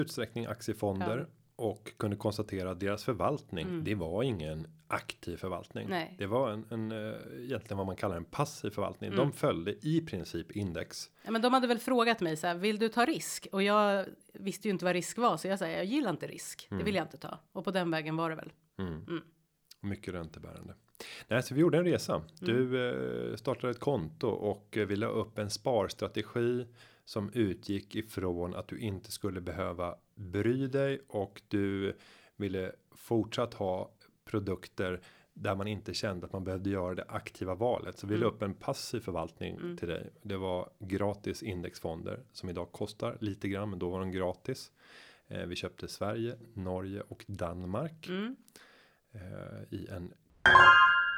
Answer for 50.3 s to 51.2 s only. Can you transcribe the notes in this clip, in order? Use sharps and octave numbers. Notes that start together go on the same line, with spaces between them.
C6 D#6 F6 G6 G#6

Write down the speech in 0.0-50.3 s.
utsträckning aktiefonder. Och kunde konstatera att deras förvaltning, det var ingen aktiv förvaltning. Nej. Det var en, en eh, egentligen vad man kallar en passiv förvaltning. De följde i princip index. Ja, men de hade väl frågat mig så här, vill du ta risk? Och jag visste ju inte vad risk var, så jag sa, jag gillar inte risk, det vill jag inte ta. Och på den vägen var det väl. Mycket räntebärande. Nej, så vi gjorde en resa. Du eh, startade ett konto och eh, vi la upp en sparstrategi som utgick ifrån att du inte skulle behöva bry dig och du ville fortsatt ha produkter där man inte kände att man behövde göra det aktiva valet. Så vi la upp en passiv förvaltning till dig. Det var gratis indexfonder som idag kostar lite grann, men då var de gratis. Eh, vi köpte Sverige, Norge och Danmark eh, Eh, i en